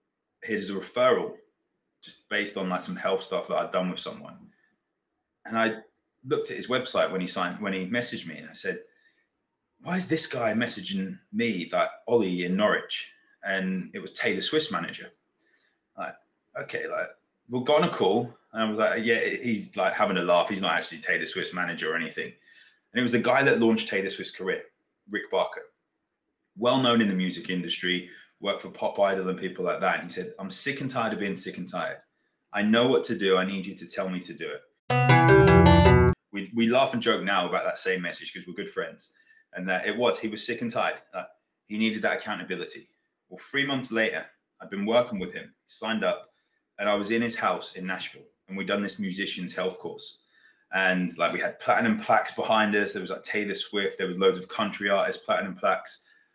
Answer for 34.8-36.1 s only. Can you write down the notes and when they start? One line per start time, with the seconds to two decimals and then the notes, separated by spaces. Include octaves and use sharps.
34.90 C3 B3
35.03 B2
35.09 E3
35.15 C3
35.28 D2 D3 G3
35.40 F2 F3
35.47 E3
35.53 F2 F3
35.66 D2 D3 D4
35.85 B2